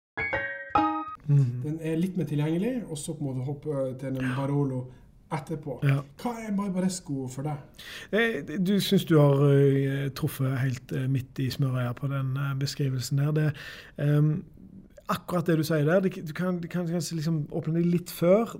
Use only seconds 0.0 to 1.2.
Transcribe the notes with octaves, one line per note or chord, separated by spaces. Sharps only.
G#6 C7 C#7
C#5 G6 A#6
D#4 G#5 D#6